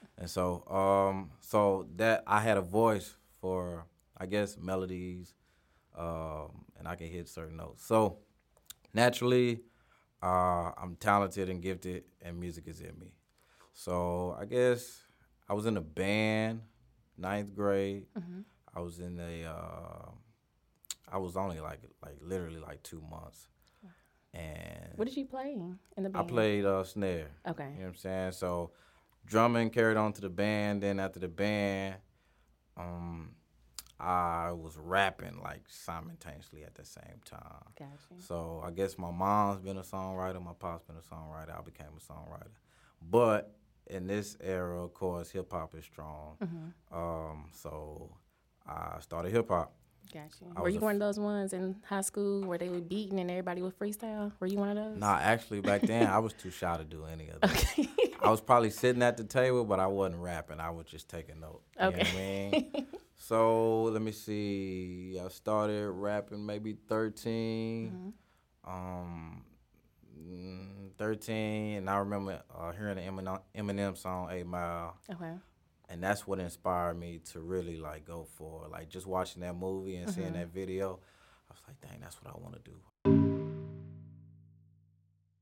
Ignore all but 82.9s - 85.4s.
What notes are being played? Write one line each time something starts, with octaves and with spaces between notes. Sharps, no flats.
G2 A#2 D#3 A3 C#4 G4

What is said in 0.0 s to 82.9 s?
And so, um, so that I had a voice for, I guess, melodies, um, and I can hit certain notes. So naturally, uh, I'm talented and gifted, and music is in me. So I guess I was in a band, ninth grade. I was in a, uh, I was only like like literally like two months, and What did you play in the band? I played uh, snare. Okay. You know what I'm saying? So drumming carried on to the band. Then after the band, um, I was rapping like simultaneously at the same time. Gotcha. So I guess my mom's been a songwriter, my pop's been a songwriter. I became a songwriter. But in this era, of course, hip hop is strong. Mm-hmm. Um, so I started hip hop. Gotcha. I Were you one of those ones in high school where they were beating and everybody would freestyle? Were you one of those? Nah, actually back then I was too shy to do any of that. I was probably sitting at the table, but I wasn't rapping. I was just taking note. You know what I mean? so let me see. I started rapping maybe 13. Um, mm, 13, and I remember uh, hearing the Eminem, Eminem song Eight Mile, Okay. And that's what inspired me to really like go for like just watching that movie and seeing that video. I was like, dang, that's what I want to do.